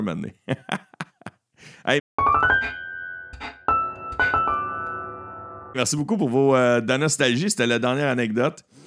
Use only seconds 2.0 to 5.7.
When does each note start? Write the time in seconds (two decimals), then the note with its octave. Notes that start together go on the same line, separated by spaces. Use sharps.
2.18 C#6
2.26 D6
2.34 E6
2.43 F#6
2.50 G6
3.68 E6
4.20 F#6
4.34 E6
4.47 D6